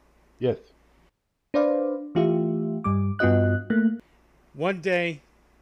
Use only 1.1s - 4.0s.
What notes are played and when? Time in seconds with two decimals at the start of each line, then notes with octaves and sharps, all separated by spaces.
1.54 D4 B4 C5 D5 F5
2.15 E3 A3 F4 G4 E5
2.84 G2 G3 D6
3.19 G2 B3 F4 F#4 D#5 F#6
3.70 A3 A#3 F#6